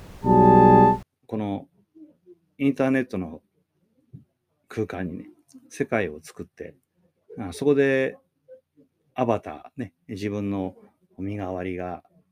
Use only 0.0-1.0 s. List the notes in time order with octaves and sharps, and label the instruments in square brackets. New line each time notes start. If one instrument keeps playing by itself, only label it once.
[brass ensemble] B1 F#3 G3 G#4 A5